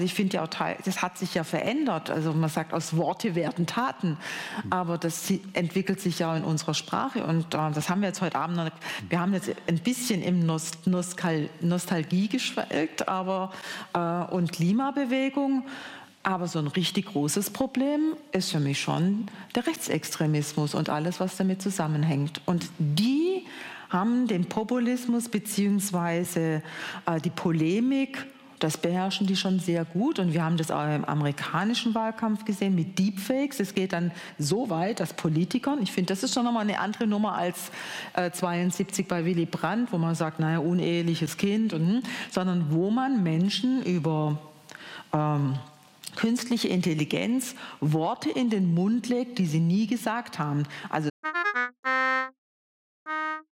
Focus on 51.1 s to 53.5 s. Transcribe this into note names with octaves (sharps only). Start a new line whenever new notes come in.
D#4
F4
G#4
B3
C4
D#4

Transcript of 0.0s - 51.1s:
ich finde ja auch, das hat sich ja verändert. Also man sagt, aus Worte werden Taten. Aber das entwickelt sich ja in unserer Sprache. Und äh, das haben wir jetzt heute Abend noch. Wir haben jetzt ein bisschen im Nost Nostal Nostalgie geschwelgt, aber äh, und Klimabewegung. Aber so ein richtig großes Problem ist für mich schon der Rechtsextremismus und alles, was damit zusammenhängt. Und die haben den Populismus beziehungsweise äh, die Polemik das beherrschen die schon sehr gut und wir haben das auch im amerikanischen Wahlkampf gesehen mit Deepfakes. Es geht dann so weit, dass Politikern, ich finde, das ist schon nochmal eine andere Nummer als äh, 72 bei Willy Brandt, wo man sagt, naja, uneheliches Kind, und, hm, sondern wo man Menschen über ähm, künstliche Intelligenz Worte in den Mund legt, die sie nie gesagt haben. Also